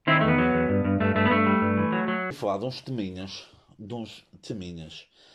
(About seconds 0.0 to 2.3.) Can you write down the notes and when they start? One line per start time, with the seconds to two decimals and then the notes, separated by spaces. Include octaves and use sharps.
0.07 D#3 C4 E4
0.21 E2 A3
0.28 B3
0.38 F#3
0.54 E2
0.69 G2
0.84 G2
1.00 G2 A3
1.15 G2 A3
1.26 B3
1.31 G2 A3
1.46 G3
1.61 G2
1.78 E3
1.92 F#3
2.08 F#3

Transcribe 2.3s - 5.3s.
a falar de uns teminhas. De uns teminhas.